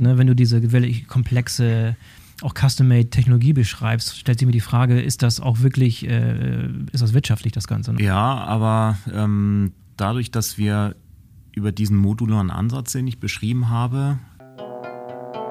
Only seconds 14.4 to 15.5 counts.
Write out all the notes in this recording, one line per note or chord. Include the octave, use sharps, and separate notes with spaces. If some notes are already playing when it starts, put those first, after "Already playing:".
Already playing: C3
B2 G#3
F4
C3
A3